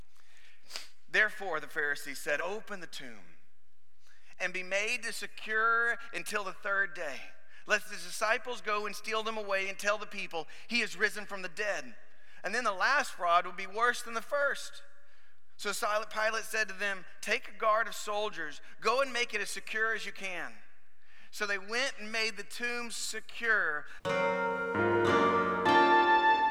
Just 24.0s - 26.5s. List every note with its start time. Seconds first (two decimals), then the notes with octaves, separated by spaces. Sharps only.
24.05 F#3 C4 A#4
24.74 G#2 F4
25.05 F#2 F#3 G#3 A#3 D4
25.65 A#3 C#4 D#4 F4 G5 A5